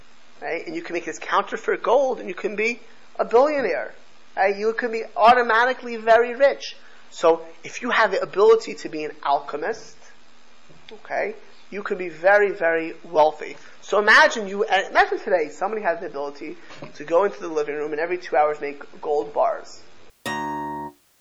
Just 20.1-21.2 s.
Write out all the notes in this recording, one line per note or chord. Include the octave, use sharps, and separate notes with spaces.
D2 A#5